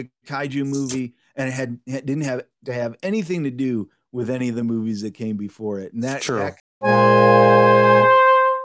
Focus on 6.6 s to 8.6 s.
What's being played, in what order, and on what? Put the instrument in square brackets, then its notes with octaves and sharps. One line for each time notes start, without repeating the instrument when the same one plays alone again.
[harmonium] A#2 G#3 G#5 [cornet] C5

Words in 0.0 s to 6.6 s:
a kaiju movie and it had it didn't have to have anything to do with any of the movies that came before it. And that, True. that